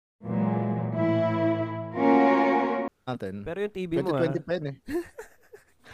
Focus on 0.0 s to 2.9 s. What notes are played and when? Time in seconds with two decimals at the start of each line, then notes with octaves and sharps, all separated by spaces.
0.24 A#2 E3 F#3 G#3
0.96 A2 E3 E4
1.96 A3 A#3 C#4 F4 F#4 A#4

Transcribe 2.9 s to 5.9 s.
natin. Pero yung TV mo ah, 2020 pa yun eh.